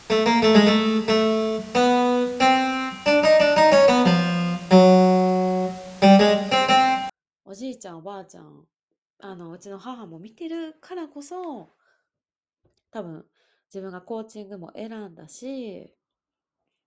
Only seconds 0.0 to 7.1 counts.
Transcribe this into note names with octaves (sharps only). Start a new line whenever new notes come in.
A3
A#3
A3
G#3
A3
A3
B3
C4
D4
D#4
D4
D#4
C#4
B3
F3
F#3
G3
G#3
C4
C4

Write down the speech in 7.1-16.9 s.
おじいちゃんおばあちゃん、あの、うちの母も見てるからこそ、多分自分がコーチングも選んだし、